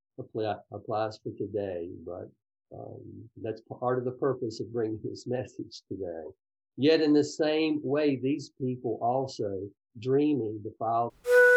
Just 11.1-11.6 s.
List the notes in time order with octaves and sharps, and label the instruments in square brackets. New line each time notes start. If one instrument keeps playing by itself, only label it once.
[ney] B4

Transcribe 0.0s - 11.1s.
apply, applies for today, but um, that's part of the purpose of bringing this message today. Yet in the same way, these people also, dreaming, defile